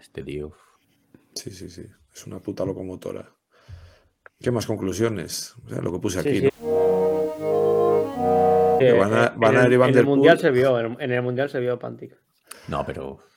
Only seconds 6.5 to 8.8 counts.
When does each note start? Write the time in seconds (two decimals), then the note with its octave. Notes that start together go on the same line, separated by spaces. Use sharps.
6.59 F#2 D#3 A#3
6.72 A#3
6.85 F#3
6.98 D#4
7.11 D#4
7.24 D#4
7.37 G#2 D#3 D#4
7.49 F4
7.62 F4
7.75 F4
7.87 D#4
8.01 C#4
8.13 F#2 D#3 B3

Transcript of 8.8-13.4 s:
Que eh, van a, eh, van en a el- ir Van en der el mundial se vio, en, en el mundial se vio Pantic. No, pero